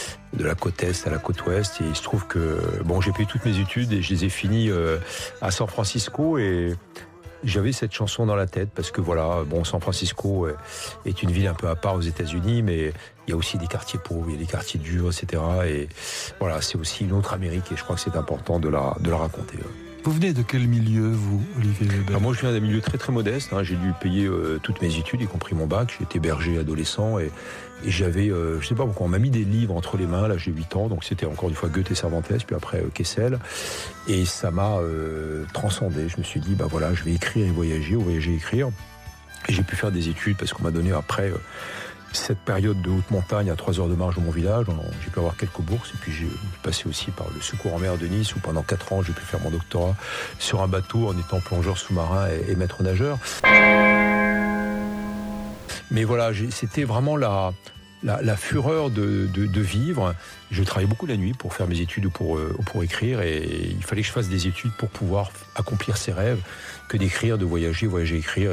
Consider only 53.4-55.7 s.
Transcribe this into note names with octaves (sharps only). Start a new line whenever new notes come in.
G#3 E4 C5